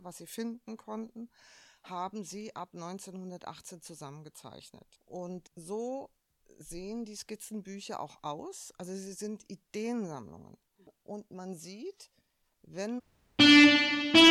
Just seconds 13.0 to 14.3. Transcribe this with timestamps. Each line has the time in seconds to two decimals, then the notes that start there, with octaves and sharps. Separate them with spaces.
13.40 D4
14.15 E4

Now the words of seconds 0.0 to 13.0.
was sie finden konnten, haben sie ab 1918 zusammengezeichnet. Und so sehen die Skizzenbücher auch aus. Also sie sind Ideensammlungen. Und man sieht, wenn